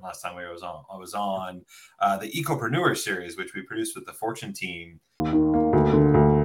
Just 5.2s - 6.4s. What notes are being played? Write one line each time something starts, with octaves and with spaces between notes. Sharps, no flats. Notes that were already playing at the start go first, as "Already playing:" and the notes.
Already playing: D#2
D#3
A#3
D2
D3
D2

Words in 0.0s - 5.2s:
last time we was on. I was on uh, the Ecopreneur series, which we produced with the Fortune team,